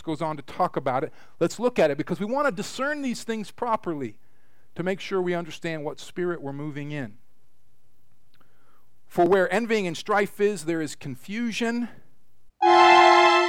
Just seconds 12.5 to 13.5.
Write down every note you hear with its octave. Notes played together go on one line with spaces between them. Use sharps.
F4 E5 F#5 G#5 A5 C6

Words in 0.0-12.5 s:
goes on to talk about it. Let's look at it because we want to discern these things properly to make sure we understand what spirit we're moving in. For where envying and strife is, there is confusion